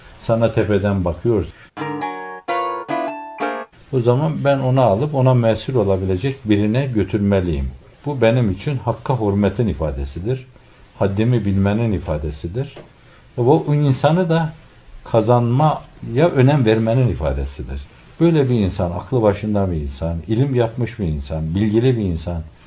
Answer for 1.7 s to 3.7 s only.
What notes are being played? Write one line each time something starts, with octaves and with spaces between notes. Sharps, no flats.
G#2 D3 A#4
F#3 A#4 G#5
A2 F4 A#4 B4 C#5
B3 D4 E4 F4
A5
A3 A#3 D4 G#4 A#4 C5